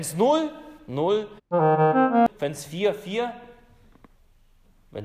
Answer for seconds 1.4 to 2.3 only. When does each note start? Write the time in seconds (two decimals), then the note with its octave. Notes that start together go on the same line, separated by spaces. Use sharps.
1.52 F3
1.60 D#3
1.77 D#3
1.93 C4
2.11 A#3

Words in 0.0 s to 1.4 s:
es 0, 0,